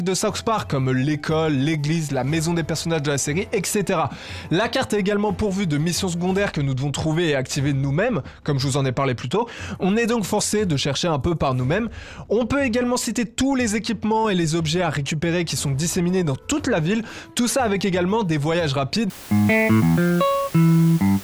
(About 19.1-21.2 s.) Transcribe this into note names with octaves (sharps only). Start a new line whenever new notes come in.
G#2
A3
A2
E2
F3
C#5
E3
G2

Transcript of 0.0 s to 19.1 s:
de South Park comme l'école, l'église, la maison des personnages de la série, etc. La carte est également pourvue de missions secondaires que nous devons trouver et activer nous-mêmes, comme je vous en ai parlé plus tôt. On est donc forcé de chercher un peu par nous-mêmes. On peut également citer tous les équipements et les objets à récupérer qui sont disséminés dans toute la ville, tout ça avec également des voyages rapides